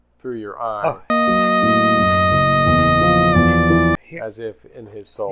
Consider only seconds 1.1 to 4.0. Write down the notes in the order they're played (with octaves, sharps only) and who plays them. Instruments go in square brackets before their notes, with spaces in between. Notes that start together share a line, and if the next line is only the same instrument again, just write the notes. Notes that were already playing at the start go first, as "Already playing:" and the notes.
Already playing: [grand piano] A#3 [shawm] D#5
[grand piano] F#3
A2
F#2
F#1
E2
F3
[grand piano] E2 [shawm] D5
[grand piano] E3